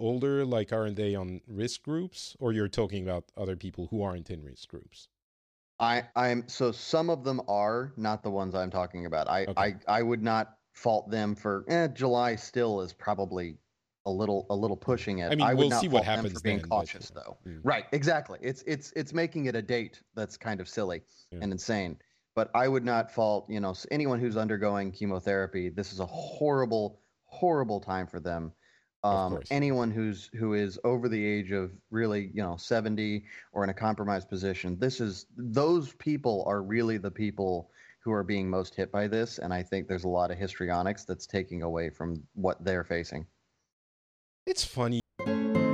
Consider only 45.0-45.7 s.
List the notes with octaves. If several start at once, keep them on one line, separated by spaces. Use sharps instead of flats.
C5
A3 C#4 C#5
D#3 C4 C5